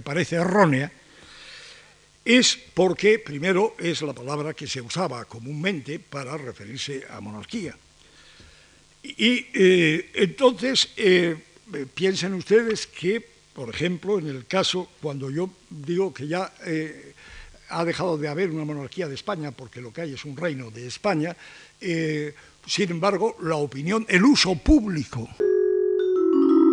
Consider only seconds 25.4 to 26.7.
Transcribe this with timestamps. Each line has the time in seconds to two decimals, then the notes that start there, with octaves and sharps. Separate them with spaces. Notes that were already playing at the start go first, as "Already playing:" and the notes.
Already playing: F#4 G#4
25.99 F#4
26.16 E4
26.33 C#4
26.42 D#4
26.49 E4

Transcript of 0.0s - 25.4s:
parece errónea, es porque, primero, es la palabra que se usaba comúnmente para referirse a monarquía. Y eh, entonces, eh, piensen ustedes que, por ejemplo, en el caso, cuando yo digo que ya eh, ha dejado de haber una monarquía de España, porque lo que hay es un reino de España, sin embargo, la opinión, el uso público,